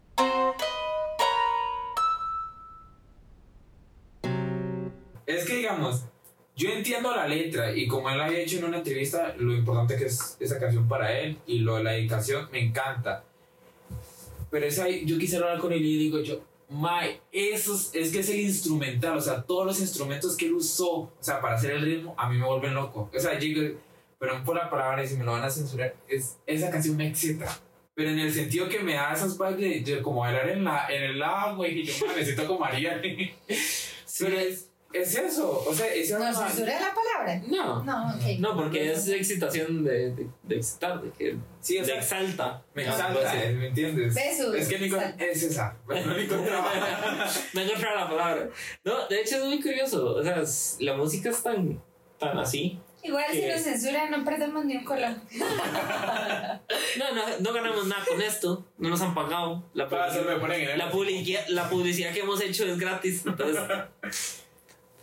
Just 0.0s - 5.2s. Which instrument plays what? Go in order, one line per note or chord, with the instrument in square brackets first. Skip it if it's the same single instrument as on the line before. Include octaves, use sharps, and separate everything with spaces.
[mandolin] C4 F#4 C5 A#5
B4 D#5
A#4 B4 C#5 A#5
E6
[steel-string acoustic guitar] C3 F#3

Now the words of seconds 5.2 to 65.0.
Es que, digamos, yo entiendo la letra y como él había hecho en una entrevista, lo importante que es esa canción para él y lo de la dedicación me encanta. Pero esa, yo quisiera hablar con él y digo yo, Mae, eso es, es que es el instrumental, o sea, todos los instrumentos que él usó, o sea, para hacer el ritmo, a mí me vuelven loco. O sea, yo pero por la palabra, y si me lo van a censurar, es, esa canción me excita. Pero en el sentido que me da esas vibes de, de como bailar en, la, en el agua y yo me siento como María. Pero es, es eso, o sea, ese ¿No censuré la palabra? No. No, ok. No, porque es excitación de, de, de excitar, de que Sí, o de sea, exalta. me Ah, exalta, sí. ¿me entiendes? Besos. Es que Nico, Exalta. es esa, no encontraba. No encontraba la palabra. No, de hecho es muy curioso. O sea, es- la música es tan, tan así. Igual si nos censuran, no perdemos ni un colón. No, no, no ganamos nada con esto. No nos han pagado. La me publicidad, ponen en el- la, publicidad, la publicidad que hemos hecho es gratis. Entonces,